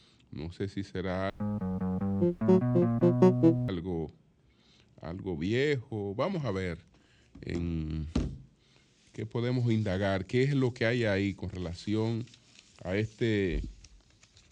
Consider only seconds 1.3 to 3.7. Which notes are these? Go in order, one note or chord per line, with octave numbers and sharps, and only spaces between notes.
G#2
F#2
F#2
G2
F3
A2
F#3
B2
F3
A#2
B2 F3
F#3
E3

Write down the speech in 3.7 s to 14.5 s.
algo, algo viejo. Vamos a ver qué podemos indagar, qué es lo que hay ahí con relación a este,